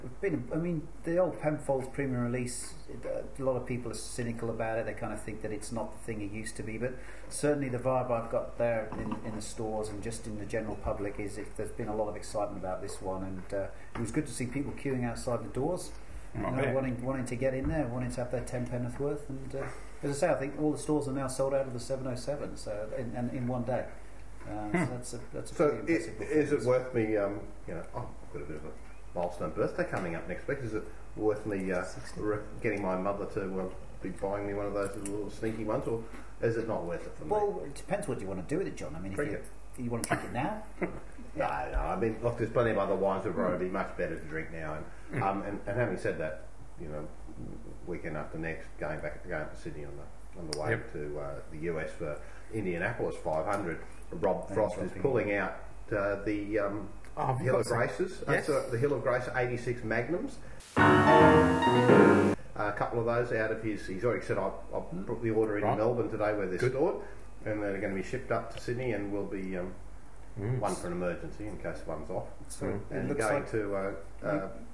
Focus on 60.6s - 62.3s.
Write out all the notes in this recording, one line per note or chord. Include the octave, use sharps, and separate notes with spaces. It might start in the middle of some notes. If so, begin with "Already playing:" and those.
G#1 D2 F#4 A#5 F#6
D#4 E4 F#4 A#4 D#5 A5
E2 C3 D#3 A#4
B2 A#5
B3
G2 D#3 F3 F#3 G#3